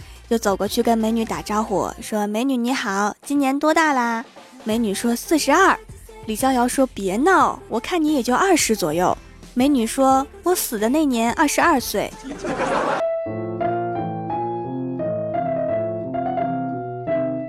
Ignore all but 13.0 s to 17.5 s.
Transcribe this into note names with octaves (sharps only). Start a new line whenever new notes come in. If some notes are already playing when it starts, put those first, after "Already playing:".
Already playing: E5
A2 F3
A#2 F3 F5
A2 E3 G5
A#2 F3 G#5
C3 F3
A2 E3 D#5
C3 E3 F5
E5
D#5
A2 F3 E5
C3 F3
F5
F#5
C3 E3 F5
B2
C3 D#3 E5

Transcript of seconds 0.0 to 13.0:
就走过去跟美女打招呼，说：“美女你好，今年多大啦？”美女说：“四十二。”李逍遥说别闹我看你也就二十左右。美女说我死的那年二十二岁。